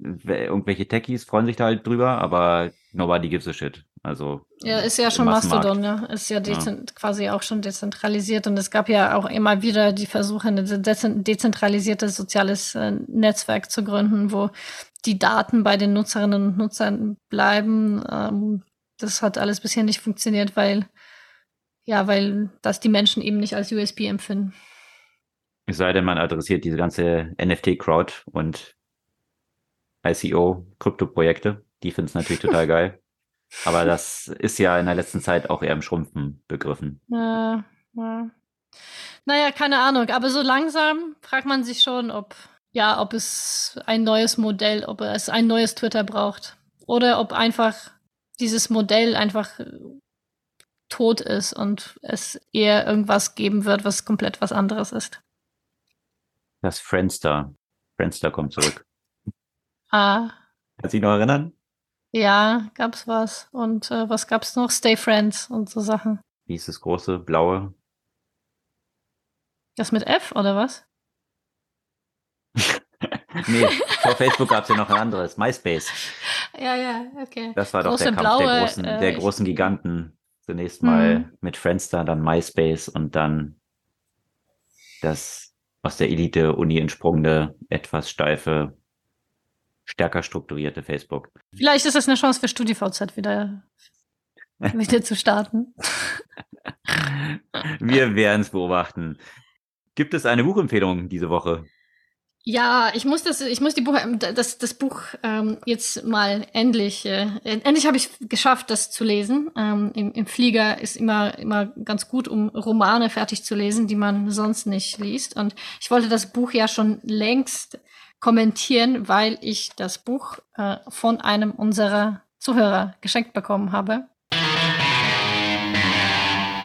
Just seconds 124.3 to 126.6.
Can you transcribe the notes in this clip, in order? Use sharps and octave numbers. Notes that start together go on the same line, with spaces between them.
E3
D#3
E3
C#3
B2
G#2
G2
F#2
G#2
G2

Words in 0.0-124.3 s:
irgendwelche Techies freuen sich da halt drüber, aber nobody gives a shit. Also, Ja, ist ja im schon. Mastodon, ja. Ist ja, dezent quasi auch schon dezentralisiert und es gab ja auch immer wieder die Versuche, ein dezent dezentralisiertes soziales äh, Netzwerk zu gründen, wo die Daten bei den Nutzerinnen und Nutzern bleiben. Ähm, das hat alles bisher nicht funktioniert, weil ja, weil das die Menschen eben nicht als USB empfinden. Es sei denn, man adressiert diese ganze NFT-Crowd und ICO-Krypto-Projekte. Die finden es natürlich total geil. Aber das ist ja in der letzten Zeit auch eher im Schrumpfen begriffen. Ja, ja. Naja, keine Ahnung. Aber so langsam fragt man sich schon, ob, ja, ob es ein neues Modell, ob es ein neues Twitter braucht. Oder ob einfach dieses Modell einfach tot ist und es eher irgendwas geben wird, was komplett was anderes ist. Das Friendster. Friendster kommt zurück. Ah, Kannst du dich noch erinnern? ja, gab's was. Und äh, was gab's noch? Stay Friends und so Sachen. Wie ist das große, blaue? Das mit F oder was? nee, vor Facebook gab es ja noch ein anderes, MySpace. Ja, ja, okay. Das war doch Große der Kampf blaue, der großen, äh, der großen Giganten. Zunächst mal Mhm. mit Friendster, dann MySpace und dann das aus der Elite-Uni entsprungene, etwas steife, stärker strukturierte Facebook. Vielleicht ist es eine Chance für StudiVZ wieder, wieder zu starten. Wir werden es beobachten. Gibt es eine Buchempfehlung diese Woche? Ja, ich muss das, ich muss die Buch, das, das Buch ähm, jetzt mal endlich, äh, endlich habe ich geschafft, das zu lesen. Ähm, im, Im Flieger ist immer, immer ganz gut, um Romane fertig zu lesen, die man sonst nicht liest. Und ich wollte das Buch ja schon längst kommentieren, weil ich das Buch äh, von einem unserer Zuhörer geschenkt bekommen habe.